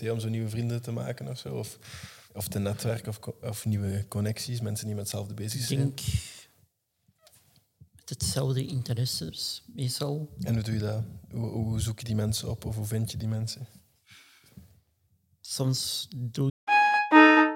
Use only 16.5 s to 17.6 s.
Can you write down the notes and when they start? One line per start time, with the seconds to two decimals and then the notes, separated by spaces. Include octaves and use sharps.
16.69 G#5
17.12 D#4 A4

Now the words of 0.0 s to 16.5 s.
hè, om zo nieuwe vrienden te maken of zo. Of, of te netwerken of, of nieuwe connecties, mensen die met hetzelfde bezig Ik zijn. denk met hetzelfde interesses, meestal. En hoe doe je dat? Hoe, hoe zoek je die mensen op of hoe vind je die mensen? Soms doe